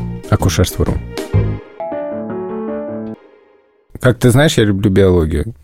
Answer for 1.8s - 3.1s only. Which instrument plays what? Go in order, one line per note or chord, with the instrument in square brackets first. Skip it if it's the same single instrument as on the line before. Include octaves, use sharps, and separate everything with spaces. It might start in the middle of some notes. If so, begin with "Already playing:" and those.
Already playing: [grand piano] E5 G#5
[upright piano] D4
A2
F#3
A3
D4
A2